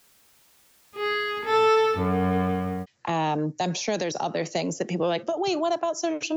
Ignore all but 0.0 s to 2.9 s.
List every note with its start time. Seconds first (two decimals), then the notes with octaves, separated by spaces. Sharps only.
0.96 G#4
1.45 A4
1.98 F#2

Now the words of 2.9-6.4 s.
Um, I'm sure there's other things that people are like, but wait, what about social